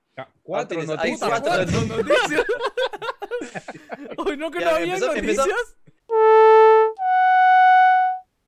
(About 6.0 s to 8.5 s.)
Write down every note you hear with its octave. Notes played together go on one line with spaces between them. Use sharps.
A4
F#5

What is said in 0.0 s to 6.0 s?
cuatro noticias. cuatro Cuatro noticias. noticias. Hoy no que Ya, no había empezó- empezó- noticias.